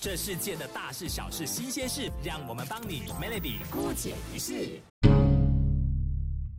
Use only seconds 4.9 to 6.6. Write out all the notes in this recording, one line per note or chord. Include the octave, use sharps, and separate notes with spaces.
D1 G#2 C#3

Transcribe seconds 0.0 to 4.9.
这世界的大事小事新鲜事，让我们帮你 Melody 姑姐仪式。